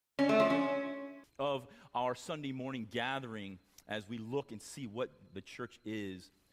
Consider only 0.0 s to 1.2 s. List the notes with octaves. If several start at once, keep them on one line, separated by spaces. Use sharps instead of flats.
C#4
A3
F3
C#4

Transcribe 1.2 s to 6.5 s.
of our Sunday morning gathering as we look and see what the church is